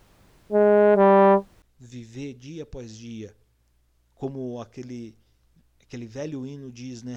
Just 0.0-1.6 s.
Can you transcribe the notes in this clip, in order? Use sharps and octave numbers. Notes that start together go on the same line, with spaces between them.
G#3
G3